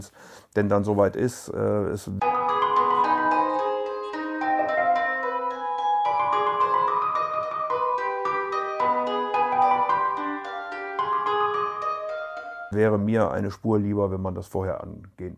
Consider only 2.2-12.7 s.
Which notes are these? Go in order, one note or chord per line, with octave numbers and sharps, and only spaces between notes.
B3 G#5
D#6
G#4 D6
C6
B3 C6
B5
D#4 G#5
B5
C5 G#5
G#4
C5
D#4
C4 G5
D#5
C4
F5
C4
B4
G#5
G#5
D5 B5
C6
G#4 D6
C6
C5 C6
B5
D#5 D6
D#6
D#5 D6
D#6
D#5
D6
B4 C6
G4
G4 D6
D#5
B3 B5
G#4
B3 G#5
G5
D5
B5
G4 C6
D4
F5
G4
G#4 C6
D6
G#4 C6
D#6
D#5 D6
D#5
F5
F5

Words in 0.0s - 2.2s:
es denn dann soweit ist. Äh, es